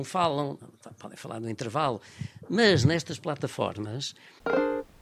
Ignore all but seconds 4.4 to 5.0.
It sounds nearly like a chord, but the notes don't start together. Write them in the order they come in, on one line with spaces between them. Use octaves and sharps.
A#4 G#4 C5 D4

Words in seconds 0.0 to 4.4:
falam, podem falar no intervalo. Mas nestas plataformas